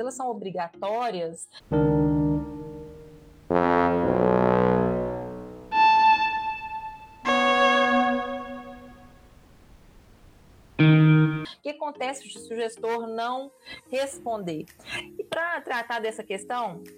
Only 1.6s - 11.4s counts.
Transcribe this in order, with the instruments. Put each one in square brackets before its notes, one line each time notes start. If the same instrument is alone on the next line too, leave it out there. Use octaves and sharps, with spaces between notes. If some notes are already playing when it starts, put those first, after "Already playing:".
[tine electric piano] C#2 D#3 D4 A#4
[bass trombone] F2
B1
[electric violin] A5
[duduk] B3 [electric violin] C#5
[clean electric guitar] D#3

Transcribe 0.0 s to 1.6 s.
Elas são obrigatórias?